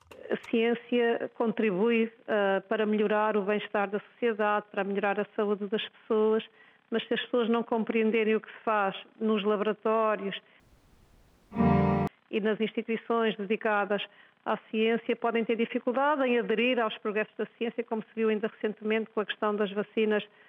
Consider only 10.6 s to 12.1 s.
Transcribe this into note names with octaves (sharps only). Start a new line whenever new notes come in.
F2 D3 G3 A#3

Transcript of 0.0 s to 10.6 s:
A ciência contribui uh, para melhorar o bem-estar da sociedade, para melhorar a saúde das pessoas, mas se as pessoas não compreenderem o que se faz nos laboratórios